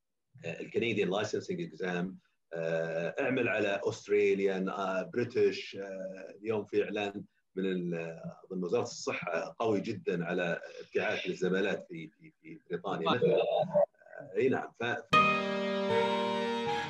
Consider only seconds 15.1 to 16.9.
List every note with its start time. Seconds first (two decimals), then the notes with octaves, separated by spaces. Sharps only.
15.13 G3 A#3 D#5
15.90 A#2 A#4
16.67 D#3 D4 G#5